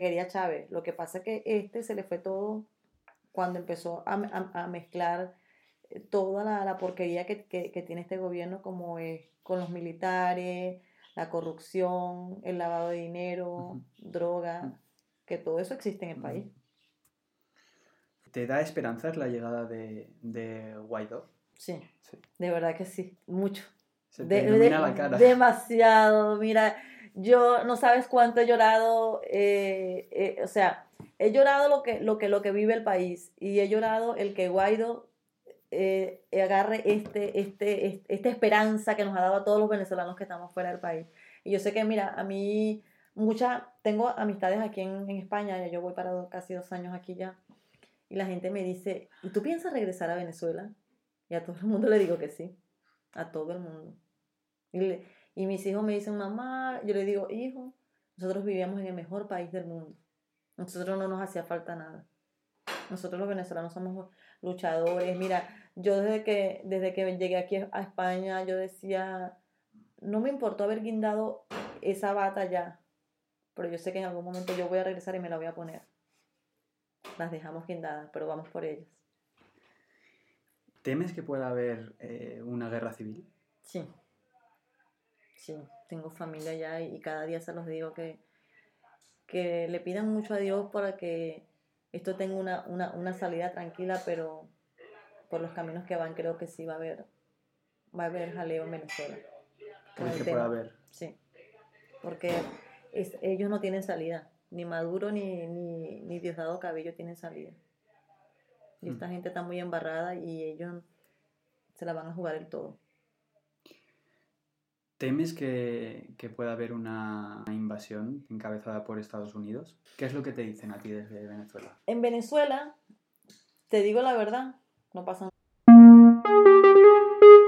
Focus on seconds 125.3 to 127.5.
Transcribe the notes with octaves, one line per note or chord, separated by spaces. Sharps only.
A#3
G#4
G4
G4
G4
G#4
G#4